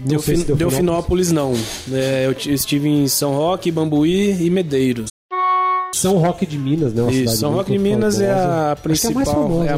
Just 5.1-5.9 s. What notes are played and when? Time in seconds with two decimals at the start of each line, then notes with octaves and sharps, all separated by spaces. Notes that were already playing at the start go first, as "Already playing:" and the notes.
5.32 F#4